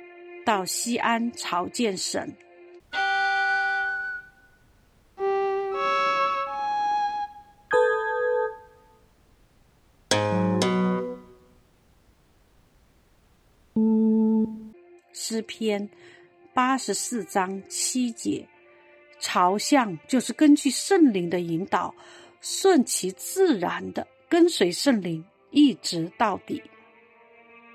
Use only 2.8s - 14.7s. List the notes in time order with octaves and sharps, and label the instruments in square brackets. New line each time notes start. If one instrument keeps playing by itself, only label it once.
[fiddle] G4 [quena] F#6
[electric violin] G4
C#5 E6
G#5
[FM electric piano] A4 B4 A5 D#6 G6 G#6
[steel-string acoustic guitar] G#2
[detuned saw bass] F#3
[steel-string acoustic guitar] B2
[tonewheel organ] A3